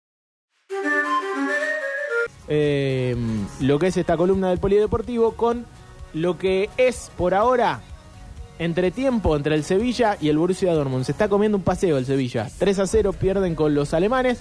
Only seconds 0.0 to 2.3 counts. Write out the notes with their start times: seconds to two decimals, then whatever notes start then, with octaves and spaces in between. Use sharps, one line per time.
0.70 G4
0.83 D4
1.05 C6
1.21 G4
1.35 C#4
1.48 D5
1.60 D#5
1.81 C#5
1.97 D5
2.09 A#4